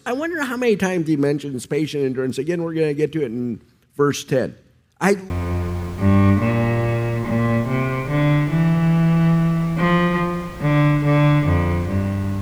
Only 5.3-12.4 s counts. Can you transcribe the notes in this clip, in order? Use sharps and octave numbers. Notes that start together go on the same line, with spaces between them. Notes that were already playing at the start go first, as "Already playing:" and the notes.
Already playing: F2
G2
A#2
A#2
C3
D3
E3
F3
D3
D3
F2
G2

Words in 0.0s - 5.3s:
I wonder how many times he mentions patient endurance. Again, we're going to get to it in verse ten. I